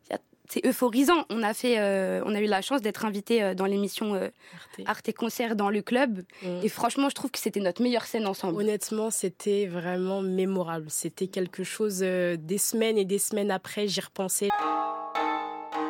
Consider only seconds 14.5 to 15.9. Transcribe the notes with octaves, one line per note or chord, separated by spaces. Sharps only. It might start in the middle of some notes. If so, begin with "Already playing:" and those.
Already playing: G#4
D#3 A3
D#3 G#3 A4
D#3 G#3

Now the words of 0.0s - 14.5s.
c'est euphorisant. On a fait, euh, on a eu la chance d'être invité euh, dans l'émission euh, Arte. et Concert dans le club. Mm. Et franchement, je trouve que c'était notre meilleure scène ensemble. Honnêtement, c'était vraiment mémorable. C'était quelque chose euh, des semaines et des semaines après, j'y repensais.